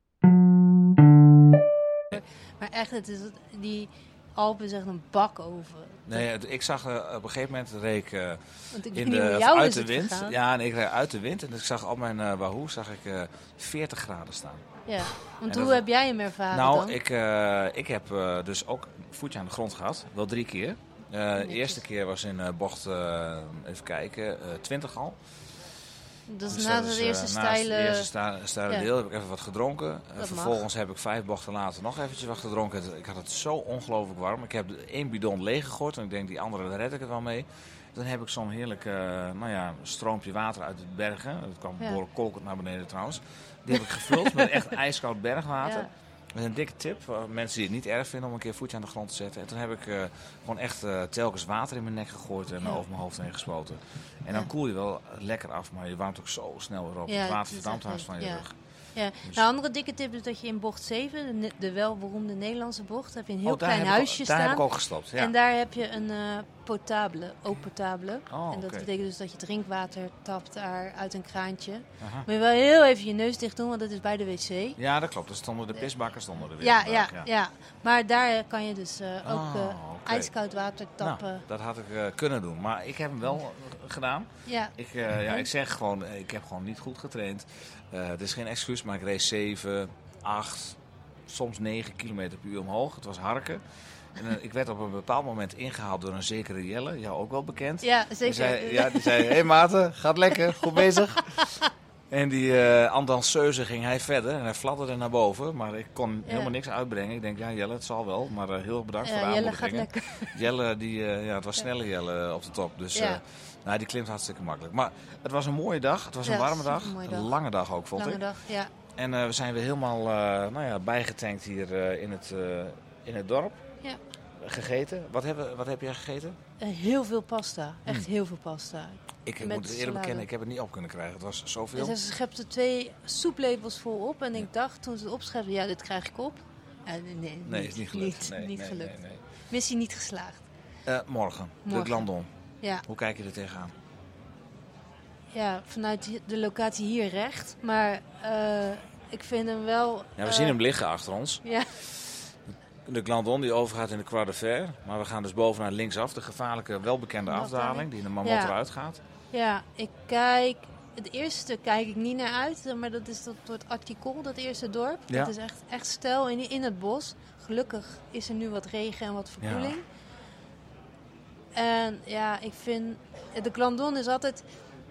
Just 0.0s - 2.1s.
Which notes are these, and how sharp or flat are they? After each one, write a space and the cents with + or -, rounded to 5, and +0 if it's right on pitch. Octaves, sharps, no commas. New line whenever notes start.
F#3 -45
D3 +10
D5 +5